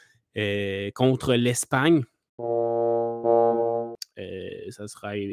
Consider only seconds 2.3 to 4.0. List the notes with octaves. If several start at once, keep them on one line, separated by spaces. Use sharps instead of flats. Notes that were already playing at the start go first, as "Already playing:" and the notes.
A#2
A#2
A#2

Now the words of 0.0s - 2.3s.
euh, contre l'Espagne.